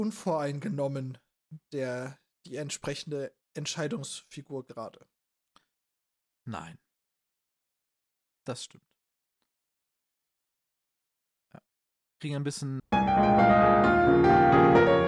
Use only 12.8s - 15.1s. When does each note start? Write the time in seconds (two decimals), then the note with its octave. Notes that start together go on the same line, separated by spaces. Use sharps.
12.92 C2 G#5
13.07 G5
13.15 A#2 G#3
13.23 G5
13.38 C2 F5
13.49 D#5
13.61 A#2 G#3 G#4
13.84 D#2 F4
14.07 C#3 F3 A#3
14.24 G4
14.29 D#2 F4
14.52 C#3 F3 A#3 G#4
14.75 F2 A#4
14.87 C#5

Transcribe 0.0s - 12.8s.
unvoreingenommen der die entsprechende Entscheidungsfigur gerade. Nein. Das stimmt. Kriegen ein bisschen